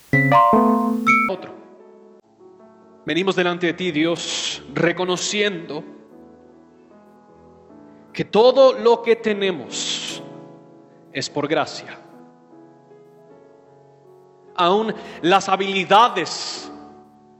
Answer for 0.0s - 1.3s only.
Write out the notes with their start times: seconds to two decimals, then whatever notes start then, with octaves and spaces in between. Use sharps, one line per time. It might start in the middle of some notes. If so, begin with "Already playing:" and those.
0.13 C#3 C4 B6
0.32 D5 F5 A#5 C6
0.53 A3 B3
1.07 E6 C#7 D7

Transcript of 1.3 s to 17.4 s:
otro. Venimos delante de ti, Dios, reconociendo que todo lo que tenemos es por gracia. Aún las habilidades